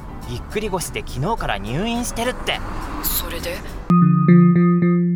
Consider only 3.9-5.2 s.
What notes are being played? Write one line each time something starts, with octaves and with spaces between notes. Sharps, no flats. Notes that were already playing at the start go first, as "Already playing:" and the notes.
Already playing: F3 D#6
D3
F3
F3
F3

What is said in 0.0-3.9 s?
ぎっくり腰で昨日から入院してるって。それで？